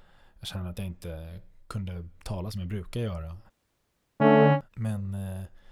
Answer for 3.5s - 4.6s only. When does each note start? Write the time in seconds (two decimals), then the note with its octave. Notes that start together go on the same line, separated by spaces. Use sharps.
4.20 D3 A3 C#4